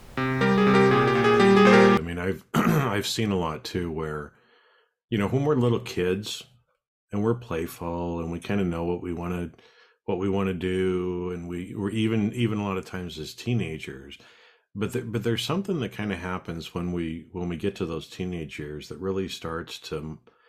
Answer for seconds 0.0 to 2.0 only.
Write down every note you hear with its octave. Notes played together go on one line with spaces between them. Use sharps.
C3
G3 G4 A#4
G#4
C3
G4 A#4
A#2 G#4
G4
A#2
G#4
G3 G4
G#4
A#2 C5
G4 A#4